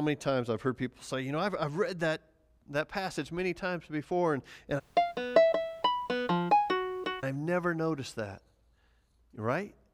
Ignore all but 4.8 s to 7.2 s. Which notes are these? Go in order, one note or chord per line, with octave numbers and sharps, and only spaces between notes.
F5
B3
E5
E5
B5
B3
F3
G#5
F#4
F#4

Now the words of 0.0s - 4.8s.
many times I've heard people say, You know, I've, I've read that, that passage many times before, and, and